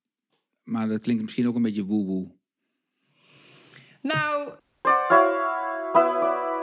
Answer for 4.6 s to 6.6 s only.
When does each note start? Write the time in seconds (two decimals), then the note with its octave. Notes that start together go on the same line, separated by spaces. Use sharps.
4.85 C5 D5 F#5
5.10 E4 F#4 C#5 F5
5.95 B3 E4 B4 E5
6.22 D5